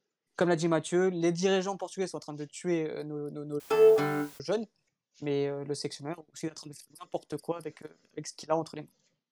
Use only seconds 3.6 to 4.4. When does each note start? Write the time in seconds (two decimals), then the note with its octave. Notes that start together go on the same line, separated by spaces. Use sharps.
3.70 E2 A4
3.98 D3 G3